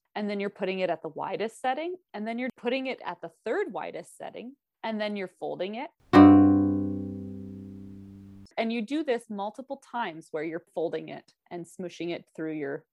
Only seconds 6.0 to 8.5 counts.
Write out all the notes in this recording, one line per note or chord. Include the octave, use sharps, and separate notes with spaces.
G2 C4 F#4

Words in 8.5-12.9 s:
And you do this multiple times where you're folding it and smushing it through your